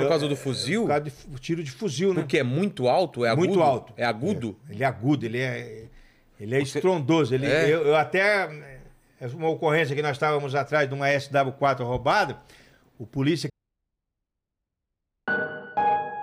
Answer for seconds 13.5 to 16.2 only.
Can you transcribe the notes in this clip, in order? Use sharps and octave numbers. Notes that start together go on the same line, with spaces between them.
F#6
G#5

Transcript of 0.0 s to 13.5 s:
eu- causa do fuzil? Por causa de tiro de fuzil, né? Porque é muito alto, é agudo? Muito alto. É agudo? É, ele é agudo, ele é, ele é estrondoso. Ele, É? eu, eu até. é Uma ocorrência que nós estávamos atrás de uma SW4 roubada. O polícia